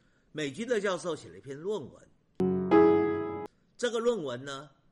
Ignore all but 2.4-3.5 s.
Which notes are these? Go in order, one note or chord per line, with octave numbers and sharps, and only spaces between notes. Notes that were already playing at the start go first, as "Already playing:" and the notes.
Already playing: F#2 C#3 F#4
E4 G#4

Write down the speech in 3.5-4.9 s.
这个论文呢，